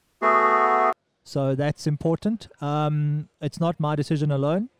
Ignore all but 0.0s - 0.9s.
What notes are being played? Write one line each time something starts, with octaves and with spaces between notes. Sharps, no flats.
A3 B3 F#4 G#4